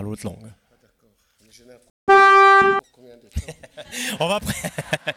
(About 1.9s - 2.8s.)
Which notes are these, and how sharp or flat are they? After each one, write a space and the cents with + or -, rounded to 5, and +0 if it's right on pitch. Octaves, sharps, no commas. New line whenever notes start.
G4 +0 G5 +0